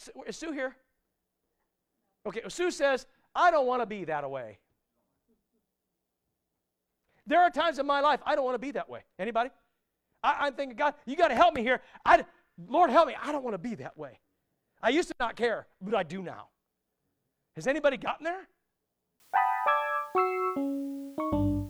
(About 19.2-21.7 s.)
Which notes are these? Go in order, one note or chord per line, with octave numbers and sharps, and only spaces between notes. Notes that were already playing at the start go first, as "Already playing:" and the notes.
F#5 G5 A5 B5 D#6
D5 A5 D6 E6 G#6
F#4 C#6 E6 C7
C#4
D#4 C#6
G#1 G2 D4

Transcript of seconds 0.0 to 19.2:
is Sue here? Okay, Sue says, I don't want to be that way. There are times in my life I don't want to be that way. Anybody? I, am thinking, God, you got to help me here. I, Lord, help me. I don't want to be that way. I used to not care, but I do now. Has anybody gotten there?